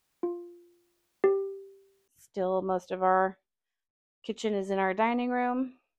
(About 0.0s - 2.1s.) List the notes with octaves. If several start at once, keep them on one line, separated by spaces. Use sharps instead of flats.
F4
G4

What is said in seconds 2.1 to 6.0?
Still, most of our kitchen is in our dining room,